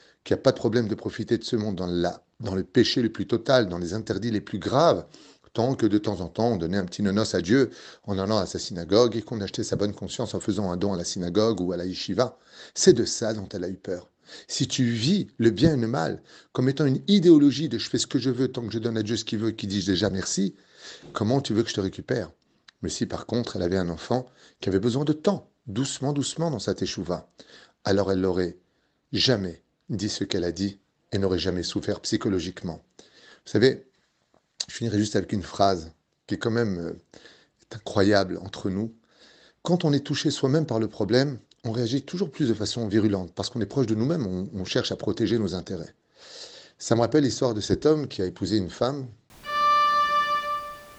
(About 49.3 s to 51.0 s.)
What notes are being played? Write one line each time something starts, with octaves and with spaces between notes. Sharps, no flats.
D5